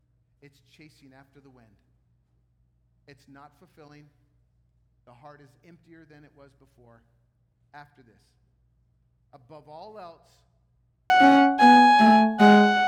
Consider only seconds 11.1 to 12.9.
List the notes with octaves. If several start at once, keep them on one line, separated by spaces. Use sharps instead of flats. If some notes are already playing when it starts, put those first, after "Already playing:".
Already playing: F#5
C#4
B3 G#5
A3
G#3 F#5